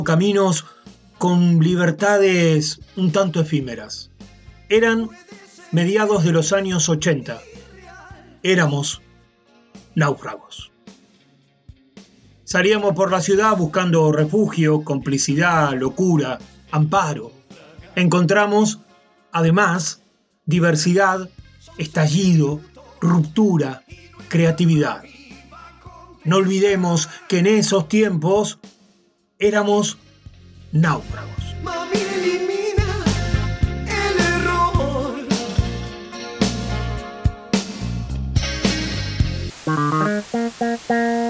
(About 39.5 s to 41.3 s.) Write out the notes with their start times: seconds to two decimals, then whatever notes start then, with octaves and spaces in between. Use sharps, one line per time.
39.67 D#3
39.77 D3
39.92 D#3
40.01 G3
40.05 G#3
40.34 A#3
40.61 A#3
40.90 A#3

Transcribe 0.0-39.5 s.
caminos con libertades un tanto efímeras. Eran mediados de los años 80. Éramos náufragos. Salíamos por la ciudad buscando refugio, complicidad, locura, amparo. Encontramos, además, diversidad, estallido, ruptura, creatividad. No olvidemos que en esos tiempos éramos náufragos.